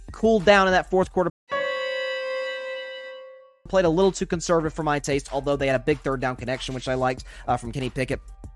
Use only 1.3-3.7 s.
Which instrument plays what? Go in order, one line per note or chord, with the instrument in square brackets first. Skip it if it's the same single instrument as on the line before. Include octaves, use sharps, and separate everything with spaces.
[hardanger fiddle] C5 B5 [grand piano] C#5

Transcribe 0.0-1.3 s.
cooled down in that fourth quarter.